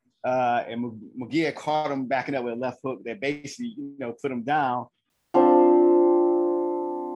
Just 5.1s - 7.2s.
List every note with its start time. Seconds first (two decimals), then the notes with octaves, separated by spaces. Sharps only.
5.34 F3 C4 D4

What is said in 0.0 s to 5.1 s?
uh, and Munguia caught him backing up with a left hook that basically, you know, put him down.